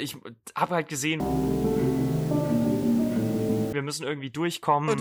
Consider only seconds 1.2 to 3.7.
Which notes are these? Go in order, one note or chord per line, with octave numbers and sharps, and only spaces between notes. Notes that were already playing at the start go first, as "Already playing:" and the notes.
Already playing: C2 D#3
C3
A3
A3
C3
D#3
C4
D4
A#2
G3
A#2
D#4
A2
A3
A2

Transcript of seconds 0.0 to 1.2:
ich habe halt gesehen,